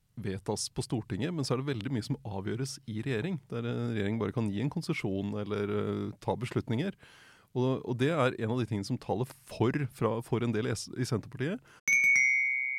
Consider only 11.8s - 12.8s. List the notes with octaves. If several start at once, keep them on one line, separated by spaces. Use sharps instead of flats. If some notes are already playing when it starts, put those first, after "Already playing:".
C#7
D7
C#7
C7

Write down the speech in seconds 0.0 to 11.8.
vedtas på Stortinget, men så er det veldig mye som avgjøres i regjering. Der en regjering bare kan gi en konsesjon eller uh, ta beslutninger. Og, og, det er en av de tingene som taler for, fra, for en del i, i Senterpartiet,